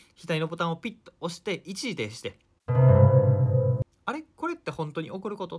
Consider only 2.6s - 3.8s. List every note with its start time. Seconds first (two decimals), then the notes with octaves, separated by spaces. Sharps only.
2.68 B2
2.75 C3
2.81 B2
2.88 G2
2.95 G#2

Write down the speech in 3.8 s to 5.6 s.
あれ？これって本当に起こること？